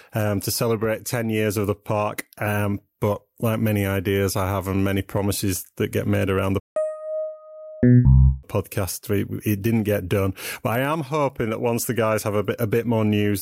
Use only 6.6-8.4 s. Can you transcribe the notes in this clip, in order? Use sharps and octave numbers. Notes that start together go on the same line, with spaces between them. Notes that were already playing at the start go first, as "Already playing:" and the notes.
D#5
B2
C2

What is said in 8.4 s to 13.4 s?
podcast, it, it didn't get done. But I am hoping that once the guys have a bit, a bit more news